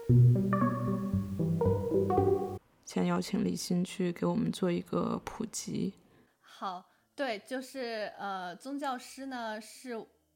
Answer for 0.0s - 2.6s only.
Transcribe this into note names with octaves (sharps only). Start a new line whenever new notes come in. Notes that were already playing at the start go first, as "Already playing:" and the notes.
Already playing: A#4
B2
G3
D5
B2 C#5
G3
G2
E3 G3
A#4
G2 B4
E3 G3
F#4
G2 G4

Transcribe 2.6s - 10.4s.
先邀请李欣去给我们做一个普及。好，对，就是呃，宗教师呢是